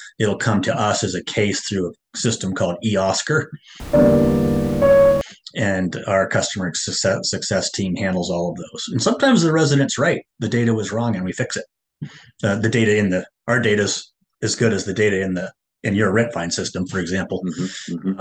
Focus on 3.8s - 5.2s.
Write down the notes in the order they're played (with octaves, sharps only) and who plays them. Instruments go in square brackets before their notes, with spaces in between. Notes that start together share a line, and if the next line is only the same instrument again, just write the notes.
[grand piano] E2 D3 G3 A#3 D5
C#5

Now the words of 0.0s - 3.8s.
it'll come to us as a case through a system called e-OSCAR,